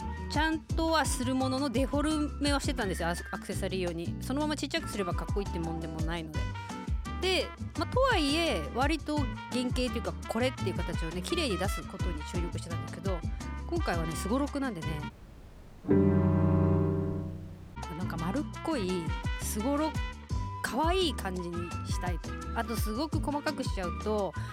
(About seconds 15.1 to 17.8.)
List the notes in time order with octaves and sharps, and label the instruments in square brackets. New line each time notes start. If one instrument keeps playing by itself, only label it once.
[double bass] F#2 D#3 [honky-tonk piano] D3 G3